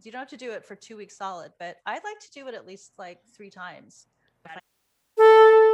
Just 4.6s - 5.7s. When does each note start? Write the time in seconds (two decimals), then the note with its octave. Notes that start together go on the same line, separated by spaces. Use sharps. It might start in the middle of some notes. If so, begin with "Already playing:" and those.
5.18 A4